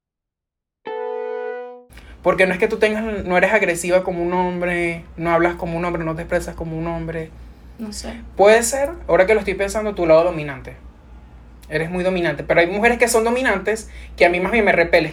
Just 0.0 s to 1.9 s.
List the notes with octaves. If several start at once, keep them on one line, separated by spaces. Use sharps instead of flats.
B3 A4 B4